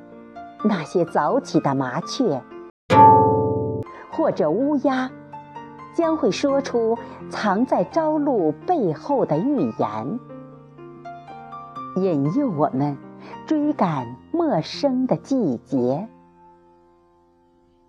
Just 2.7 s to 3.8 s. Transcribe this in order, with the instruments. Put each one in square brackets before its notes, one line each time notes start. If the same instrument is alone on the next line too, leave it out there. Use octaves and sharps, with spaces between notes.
[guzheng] F#2 A2 C3 F#3 G3 D4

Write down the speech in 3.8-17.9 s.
或者乌鸦，将会说出藏在朝露背后的预言。引诱我们追赶陌生的季节。